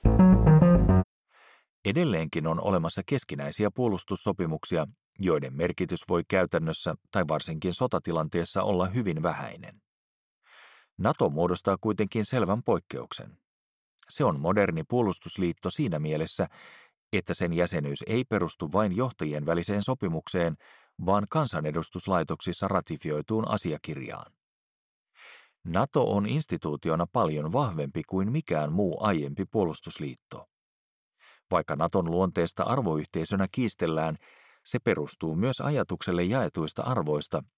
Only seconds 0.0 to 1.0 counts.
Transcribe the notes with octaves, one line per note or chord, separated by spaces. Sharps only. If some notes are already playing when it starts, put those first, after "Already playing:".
A1
F#3
A1
D#3
F3
G#1
F#2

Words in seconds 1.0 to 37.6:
Edelleenkin on olemassa keskinäisiä puolustussopimuksia, joiden merkitys voi käytännössä tai varsinkin sotatilanteessa olla hyvin vähäinen. NATO muodostaa kuitenkin selvän poikkeuksen. Se on moderni puolustusliitto siinä mielessä, että sen jäsenyys ei perustu vain johtajien väliseen sopimukseen, vaan kansanedustuslaitoksissa ratifioituun asiakirjaan. NATO on instituutiona paljon vahvempi kuin mikään muu aiempi puolustusliitto. Vaikka Naton luonteesta arvoyhteisönä kiistellään, se perustuu myös ajatukselle jaetuista arvoista,